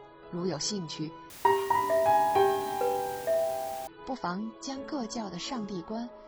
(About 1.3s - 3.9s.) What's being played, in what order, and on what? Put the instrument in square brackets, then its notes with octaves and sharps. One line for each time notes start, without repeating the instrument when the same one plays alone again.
[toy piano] G4 [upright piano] A#5
[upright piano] A#5
B5
[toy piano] E5
[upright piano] G#5
[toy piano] G4 [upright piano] G5
[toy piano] B4
E5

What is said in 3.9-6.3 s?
不妨将各教的上帝观